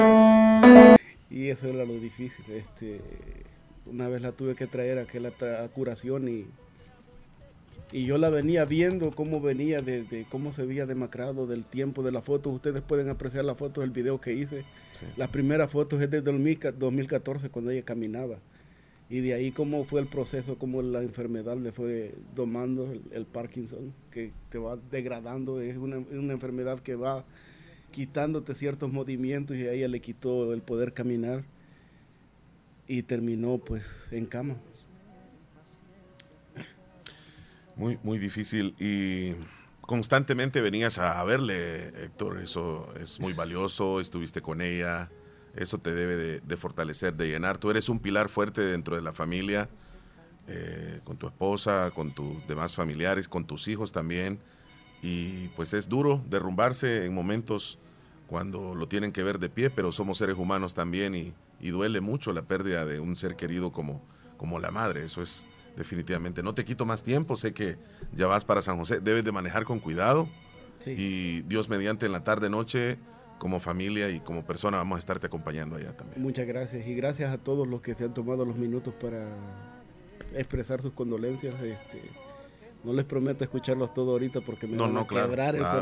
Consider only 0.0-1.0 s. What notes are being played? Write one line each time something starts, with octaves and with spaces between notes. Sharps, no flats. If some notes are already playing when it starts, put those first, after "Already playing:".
Already playing: A3
B3
A3